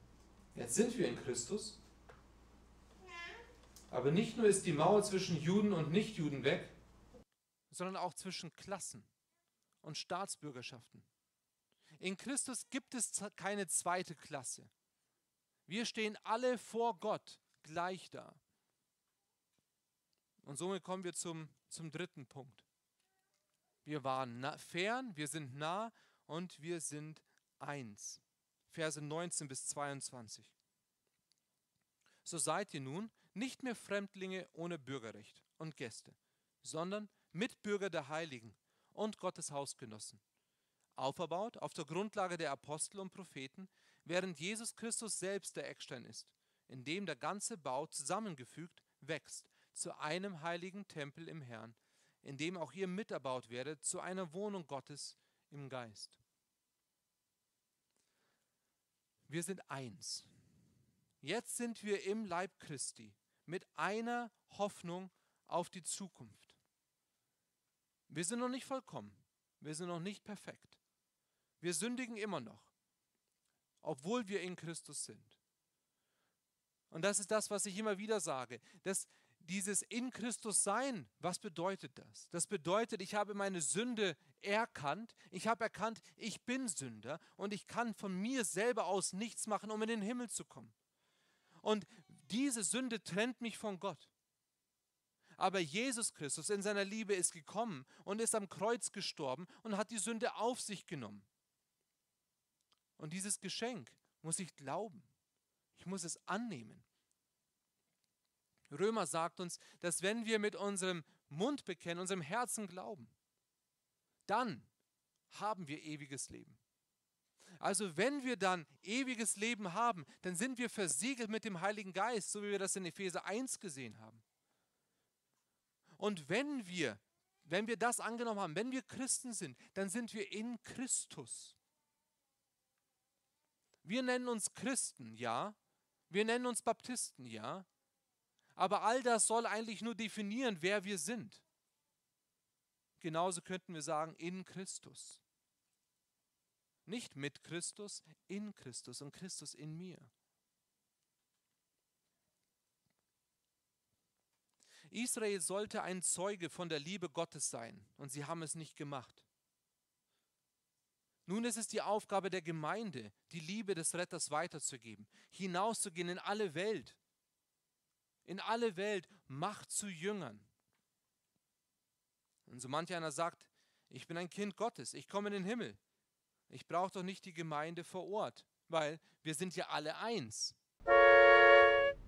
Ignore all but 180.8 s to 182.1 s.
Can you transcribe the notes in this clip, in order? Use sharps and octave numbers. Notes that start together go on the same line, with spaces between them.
F4 A4 A#4 C#5